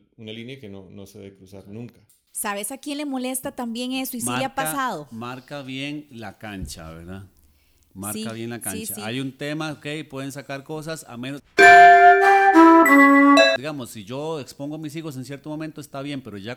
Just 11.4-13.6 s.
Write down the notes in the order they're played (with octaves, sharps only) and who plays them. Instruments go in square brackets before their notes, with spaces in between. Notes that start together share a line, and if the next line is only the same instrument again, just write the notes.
[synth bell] G4 A6 [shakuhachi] F5
[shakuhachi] G5
E4
[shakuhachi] C#4 [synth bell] B6
[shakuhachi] C#5 [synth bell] E5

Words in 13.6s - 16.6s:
digamos, si yo expongo a mis hijos en cierto momento está bien, pero ya